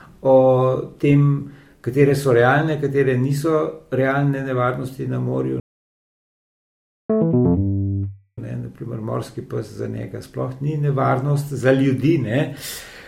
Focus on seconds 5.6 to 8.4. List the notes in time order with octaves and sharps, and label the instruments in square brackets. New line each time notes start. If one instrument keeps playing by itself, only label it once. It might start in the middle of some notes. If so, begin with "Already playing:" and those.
[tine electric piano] A3
E3
B2
F2
G2